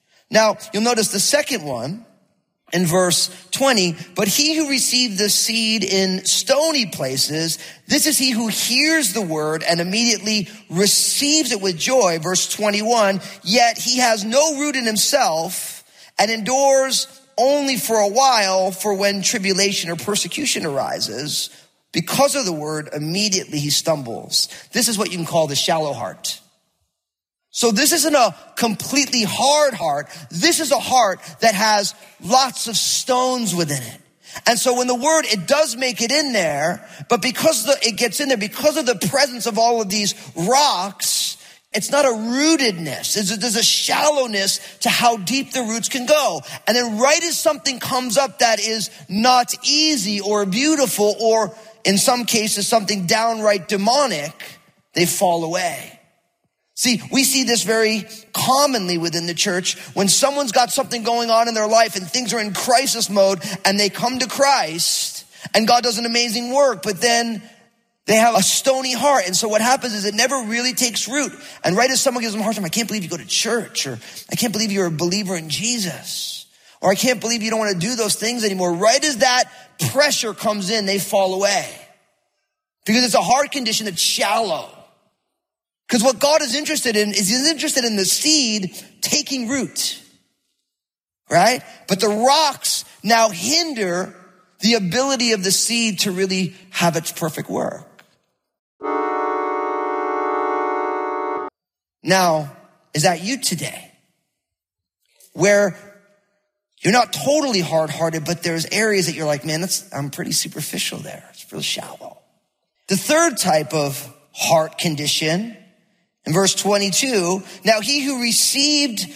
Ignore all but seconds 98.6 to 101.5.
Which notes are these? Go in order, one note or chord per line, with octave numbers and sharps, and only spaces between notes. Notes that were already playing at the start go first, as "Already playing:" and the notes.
D4 D#4 F#4 G#4 A4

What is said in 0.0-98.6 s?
Now, you'll notice the second one in verse 20, but he who received the seed in stony places, this is he who hears the word and immediately receives it with joy. Verse 21, yet he has no root in himself and endures only for a while for when tribulation or persecution arises. Because of the word, immediately he stumbles. This is what you can call the shallow heart. So this isn't a completely hard heart. This is a heart that has lots of stones within it. And so when the word, it does make it in there, but because the, it gets in there, because of the presence of all of these rocks, it's not a rootedness. There's a shallowness to how deep the roots can go. And then right as something comes up that is not easy or beautiful or in some cases something downright demonic, they fall away. See, we see this very commonly within the church when someone's got something going on in their life and things are in crisis mode and they come to Christ and God does an amazing work, but then they have a stony heart. And so what happens is it never really takes root. And right as someone gives them a hard time, I can't believe you go to church or I can't believe you're a believer in Jesus or I can't believe you don't want to do those things anymore. Right as that pressure comes in, they fall away. Because it's a heart condition that's shallow. Because what God is interested in is he's interested in the seed taking root. Right? But the rocks now hinder the ability of the seed to really have its perfect work.